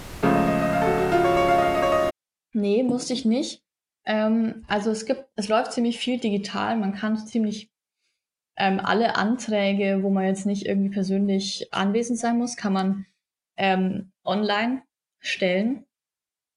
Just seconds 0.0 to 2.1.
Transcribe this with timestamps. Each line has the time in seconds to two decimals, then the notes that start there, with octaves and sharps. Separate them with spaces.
0.22 C#2 C#3 F3 A3 F5
0.35 D#5
0.48 D#5
0.61 D#5
0.73 F5
0.82 A4
0.86 F#4
0.98 F#4
1.12 F4
1.24 C#5
1.37 C#5
1.48 F5
1.58 D#5
1.62 F5
1.75 D#5
1.82 C#5
1.92 D#5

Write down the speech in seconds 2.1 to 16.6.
Nee, musste ich nicht. Ähm, also es gibt, es läuft ziemlich viel digital. Man kann ziemlich ähm, alle Anträge, wo man jetzt nicht irgendwie persönlich anwesend sein muss, kann man ähm, online stellen.